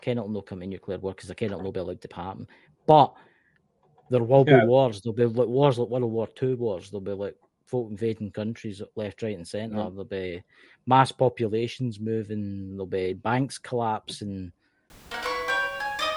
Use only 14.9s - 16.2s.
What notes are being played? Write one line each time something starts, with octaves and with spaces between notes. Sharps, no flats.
A#3 F#5
E4 B4 C#6
C#5 G5
G#5
D5 D#5 D#6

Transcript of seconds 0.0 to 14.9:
cannot no come in nuclear war because I cannot no be allowed to happen. But there will yeah. be wars. There'll be like wars like World War Two wars. There'll be like folk invading countries left, right, and centre. Yeah. There'll be mass populations moving. There'll be banks collapsing.